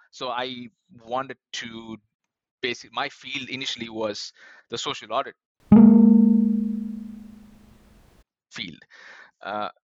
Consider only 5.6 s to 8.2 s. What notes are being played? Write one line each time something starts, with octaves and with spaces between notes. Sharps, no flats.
G#3 A#3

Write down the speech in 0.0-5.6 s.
So I wanted to basically, my field initially was the social audit